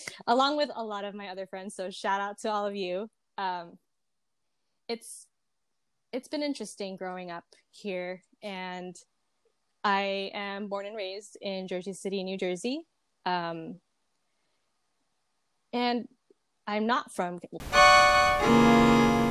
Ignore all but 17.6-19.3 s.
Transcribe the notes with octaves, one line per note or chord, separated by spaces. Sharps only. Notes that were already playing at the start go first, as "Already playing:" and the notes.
D5 F#5 C#6 D#6 F#6
C#3 E3 A#3 F4 G#4